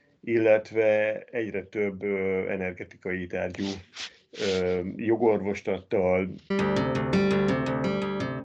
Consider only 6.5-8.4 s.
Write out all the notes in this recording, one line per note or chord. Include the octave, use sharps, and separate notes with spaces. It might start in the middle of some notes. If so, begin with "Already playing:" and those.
Already playing: G3
D2
C3
D2
G3
D2
C3
D2
G3
D2
C3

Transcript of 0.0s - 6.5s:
illetve egyre több energetikai tárgyú jogorvostattal,